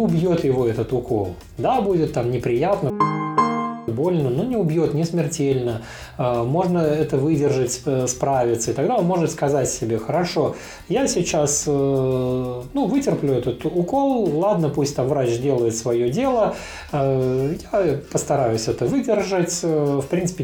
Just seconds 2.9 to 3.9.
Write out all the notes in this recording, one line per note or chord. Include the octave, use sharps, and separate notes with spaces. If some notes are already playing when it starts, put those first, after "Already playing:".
Already playing: G#3
D#3 C6
A#3 C6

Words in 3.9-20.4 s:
больно, но не убьет, не смертельно. А, можно это выдержать, справиться. И тогда он может сказать себе, хорошо, я сейчас э, ну, вытерплю этот укол, ладно, пусть там врач делает свое дело, э, я постараюсь это выдержать. Э, в принципе,